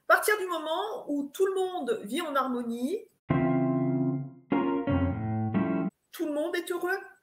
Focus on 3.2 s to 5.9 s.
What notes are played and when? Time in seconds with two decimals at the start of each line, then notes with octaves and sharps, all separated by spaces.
3.30 C#3 E3 C4 F4 E5
4.52 C#4 F4 A#4 A#5
4.87 F2 C3 C#4
5.11 A2
5.54 F3 G3 A3 C#4 E4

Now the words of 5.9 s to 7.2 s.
tout le monde est heureux,